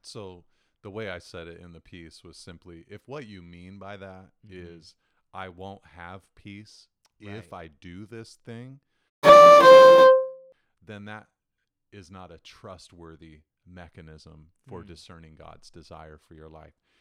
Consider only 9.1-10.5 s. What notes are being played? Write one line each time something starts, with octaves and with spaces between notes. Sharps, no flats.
D5
C5